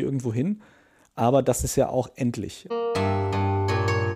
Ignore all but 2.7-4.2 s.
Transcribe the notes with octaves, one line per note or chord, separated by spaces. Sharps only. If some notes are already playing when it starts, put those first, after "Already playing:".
Already playing: A#3
G2 E5
G2
A#2 C#5
C#5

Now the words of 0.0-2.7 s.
die irgendwo hin. Aber das ist ja auch endlich.